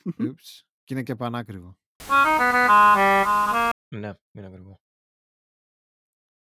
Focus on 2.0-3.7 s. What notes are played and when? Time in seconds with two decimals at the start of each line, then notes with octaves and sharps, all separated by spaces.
2.10 C#4
2.25 D#4
2.39 B3
2.53 B3
2.68 G#3
2.96 G3
3.25 G#3
3.47 G#3
3.53 A#3